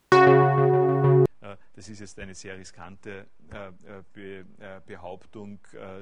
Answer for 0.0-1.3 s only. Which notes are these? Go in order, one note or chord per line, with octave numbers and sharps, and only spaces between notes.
C#3 F#4
C#3
C#3
C#3
C#3
C#3
C#3